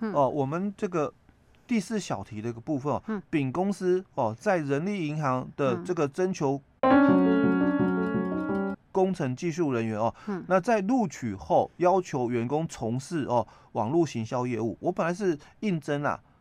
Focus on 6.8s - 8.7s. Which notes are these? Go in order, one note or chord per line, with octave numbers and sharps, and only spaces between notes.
C4
C#4 D4
F#3
A3
F#3
D4
F#3
A3
F#3
D#4
G3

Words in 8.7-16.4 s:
工程技术人员哦，那在录取后要求员工从事哦网络行销业务。我本来是应征啦。